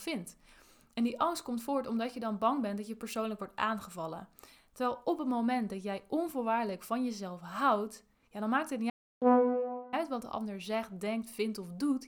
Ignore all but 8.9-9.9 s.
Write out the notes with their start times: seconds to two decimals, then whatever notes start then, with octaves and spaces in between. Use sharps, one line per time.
9.23 B3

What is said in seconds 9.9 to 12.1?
uit wat de ander zegt, denkt, vindt of doet.